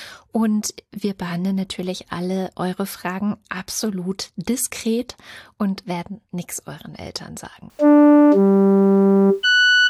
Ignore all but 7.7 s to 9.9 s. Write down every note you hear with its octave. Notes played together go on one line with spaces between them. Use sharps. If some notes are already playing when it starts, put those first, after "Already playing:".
D4
G3
F#6